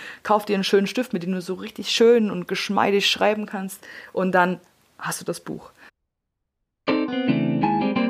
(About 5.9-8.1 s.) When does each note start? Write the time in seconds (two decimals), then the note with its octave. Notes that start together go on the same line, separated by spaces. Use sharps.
6.88 C4 D#4 A4 C5 D5
7.08 B3 C4
7.27 C#3 E3 A3 C4 D4
7.62 D#2 G#3 E4 G#5 A5
7.81 G3 G#3 C4 D5
7.96 G3 A#3 C4 G4 C5 D5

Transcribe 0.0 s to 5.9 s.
Kauf dir einen schönen Stift, mit dem du so richtig schön und geschmeidig schreiben kannst. Und dann hast du das Buch.